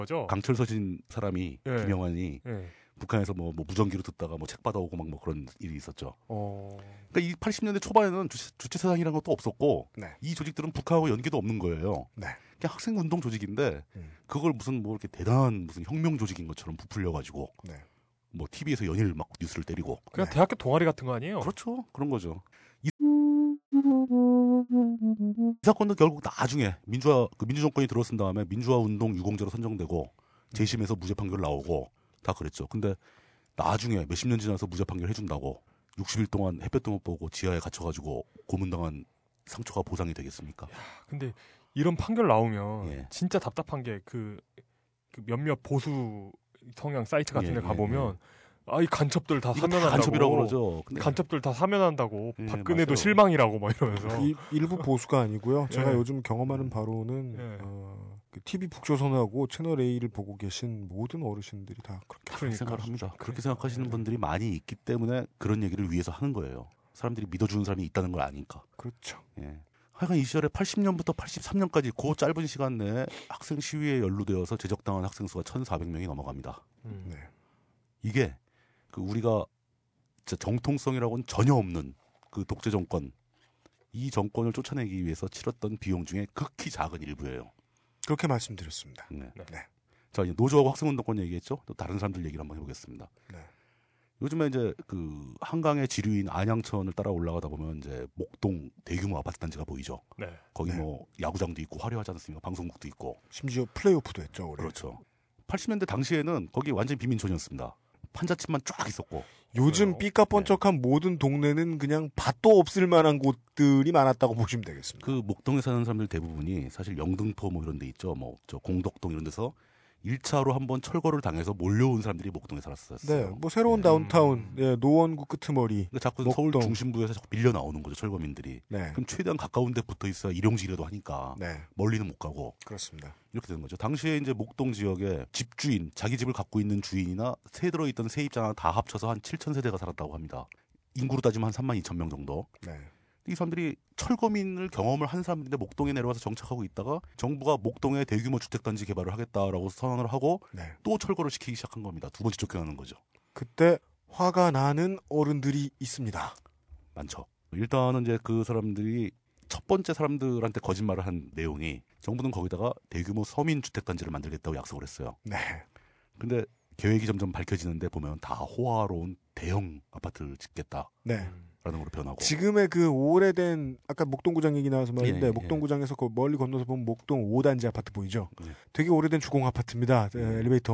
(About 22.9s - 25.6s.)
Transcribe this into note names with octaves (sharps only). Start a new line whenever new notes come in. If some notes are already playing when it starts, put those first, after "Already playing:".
D4
C#4
C#4
C4
B3
B3
A#3
A3
G#3
A#3